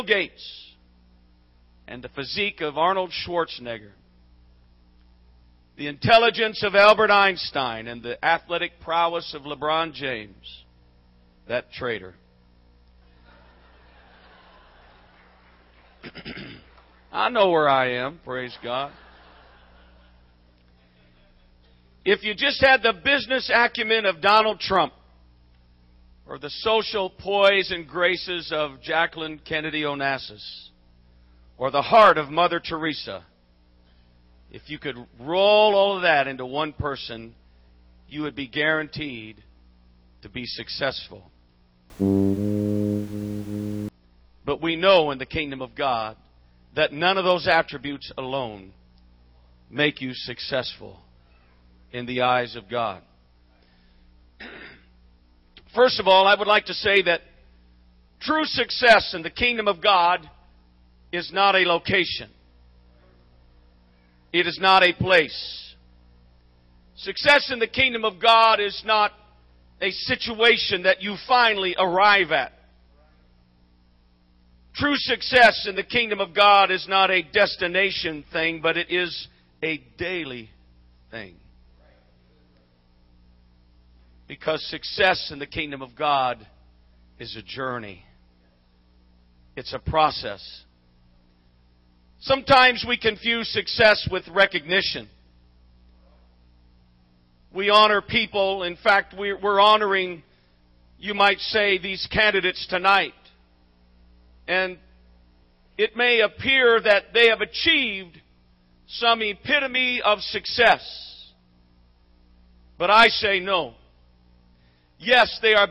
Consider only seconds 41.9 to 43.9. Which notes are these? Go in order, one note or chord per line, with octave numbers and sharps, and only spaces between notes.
G2
G#2
G#2
G#2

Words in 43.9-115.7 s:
But we know in the kingdom of God that none of those attributes alone make you successful in the eyes of God. First of all, I would like to say that true success in the kingdom of God is not a location. It is not a place. Success in the kingdom of God is not a situation that you finally arrive at. True success in the kingdom of God is not a destination thing, but it is a daily thing. Because success in the kingdom of God is a journey. It's a process. Sometimes we confuse success with recognition. We honor people. In fact, we're honoring, you might say, these candidates tonight. And it may appear that they have achieved some epitome of success. But I say no. Yes, they are